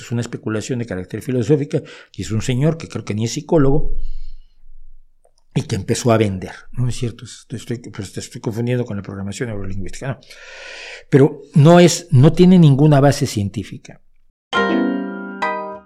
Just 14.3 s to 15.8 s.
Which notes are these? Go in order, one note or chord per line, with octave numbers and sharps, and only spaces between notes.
G3 C4 F4 A#4 F6 G7
B3 C#4 E4
D#3 G5 B5 D#6